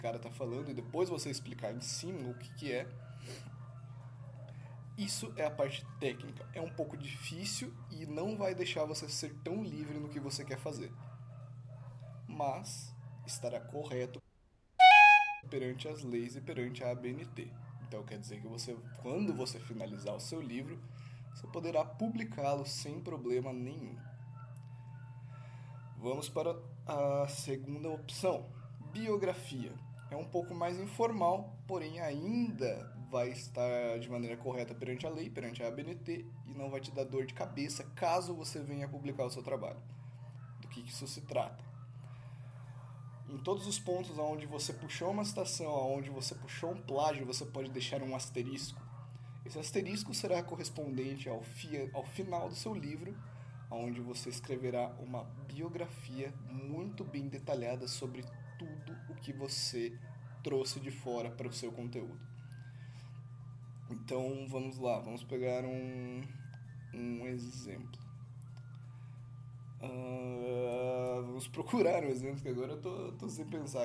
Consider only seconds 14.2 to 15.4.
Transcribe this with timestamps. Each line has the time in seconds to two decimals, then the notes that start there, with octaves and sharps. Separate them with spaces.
14.80 F#5
14.91 G#5